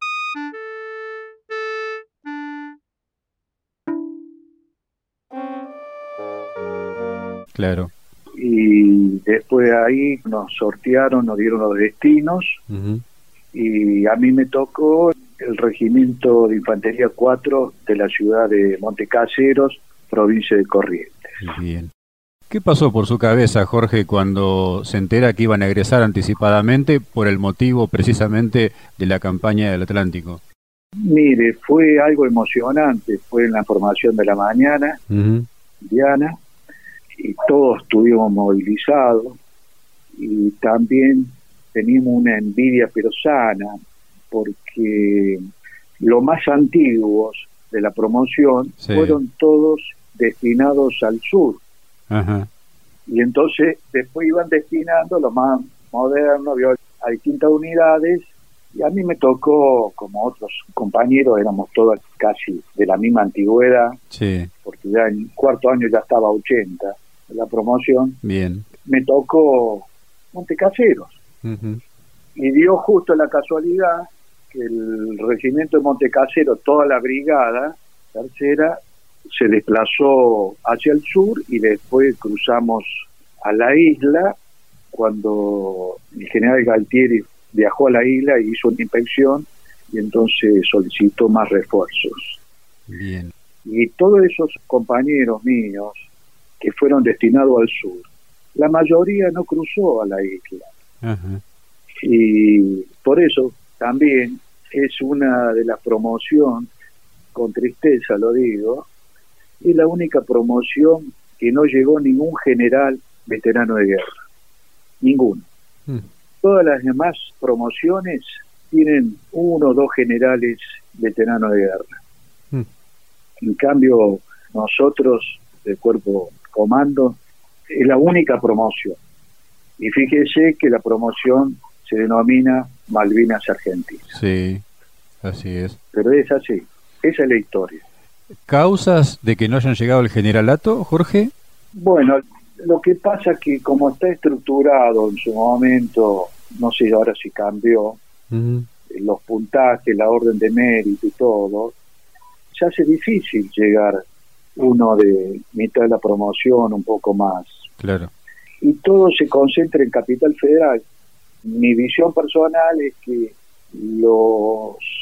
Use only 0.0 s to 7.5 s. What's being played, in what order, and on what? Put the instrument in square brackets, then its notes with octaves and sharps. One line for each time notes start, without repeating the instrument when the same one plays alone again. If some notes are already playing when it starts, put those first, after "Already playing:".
[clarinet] D#6
D4
A4
A4
D4
[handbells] D4 E4
[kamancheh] C4 C#4
D5
[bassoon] G#2
[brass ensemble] F#2 G#4 [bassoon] A#4
[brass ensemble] F#2 A#3 [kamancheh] D5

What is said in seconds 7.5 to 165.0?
Claro. Y después ahí nos sortearon, nos dieron los destinos. Y a mí me tocó el regimiento de infantería 4 de la ciudad de Montecaseros, provincia de Corrientes. Bien. ¿Qué pasó por su cabeza, Jorge, cuando se entera que iban a egresar anticipadamente por el motivo precisamente de la campaña del Atlántico? Mire, fue algo emocionante, fue en la formación de la mañana, Diana, y todos estuvimos movilizados y también teníamos una envidia pero sana, porque los más antiguos de la promoción fueron todos destinados al sur, y entonces después iban destinando lo más moderno, a distintas unidades Y a mí me tocó, como otros compañeros, éramos todos casi de la misma antigüedad, sí. porque ya en cuarto año ya estaba 80 la promoción. Bien. Me tocó Montecaseros. Y dio justo la casualidad que el regimiento de Montecasero, toda la brigada tercera, se desplazó hacia el sur y después cruzamos a la isla cuando el general Galtieri viajó a la isla y hizo una inspección y entonces solicitó más refuerzos. Bien. Y todos esos compañeros míos que fueron destinados al sur, la mayoría no cruzó a la isla. Y por eso también es una de las promociones, con tristeza lo digo, es la única promoción que no llegó ningún general veterano de guerra. Ninguno. Mm. Todas las demás promociones tienen uno o dos generales veteranos de guerra. Mm. En cambio, nosotros, el cuerpo comando, es la única promoción. Y fíjese que la promoción se denomina Malvinas Argentinas. Sí, así es. Pero es así, esa es la historia. ¿Causas de que no hayan llegado al generalato, Jorge? Bueno, lo que pasa que como está estructurado en su momento, no sé ahora si cambió, los puntajes, la orden de mérito y todo, se hace difícil llegar uno de mitad de la promoción, un poco más. Claro. Y todo se concentra en Capital Federal. Mi visión personal es que los